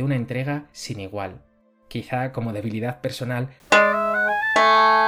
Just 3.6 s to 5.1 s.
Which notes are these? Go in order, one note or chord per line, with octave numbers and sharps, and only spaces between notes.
G#3 D5
E5
F#5
G#5
A5
A3 G#5
G#5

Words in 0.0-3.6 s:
una entrega sin igual. Quizá como debilidad personal